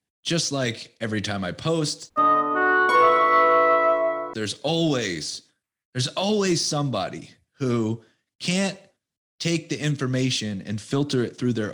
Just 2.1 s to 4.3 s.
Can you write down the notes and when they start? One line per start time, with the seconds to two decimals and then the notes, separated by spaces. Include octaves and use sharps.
2.17 D3 D#5
2.55 F#4
2.89 F4 B4 C#6
3.03 E5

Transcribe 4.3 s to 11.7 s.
there's always there's always somebody who can't take the information and filter it through their